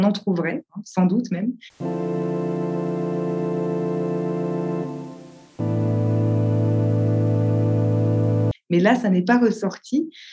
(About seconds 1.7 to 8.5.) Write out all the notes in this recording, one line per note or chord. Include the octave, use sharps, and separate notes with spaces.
D3 F3 C4 E4 A4
A2 E3 B3 D4